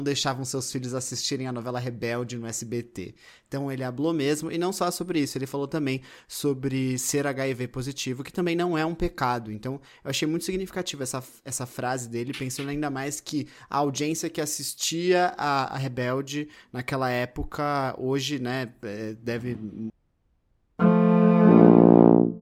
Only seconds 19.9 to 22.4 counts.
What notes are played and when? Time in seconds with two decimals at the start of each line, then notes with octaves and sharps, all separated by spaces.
20.79 F3 A3
21.47 A#1